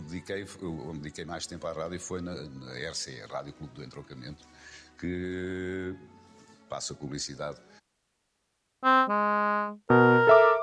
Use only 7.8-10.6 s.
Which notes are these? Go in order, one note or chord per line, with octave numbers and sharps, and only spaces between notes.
C4
G#3
B2 A#4
A4 E5 D6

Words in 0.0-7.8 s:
dediquei, onde dediquei mais tempo à rádio foi na, na RCE, Rádio Clube do Entrocamento, que passa publicidade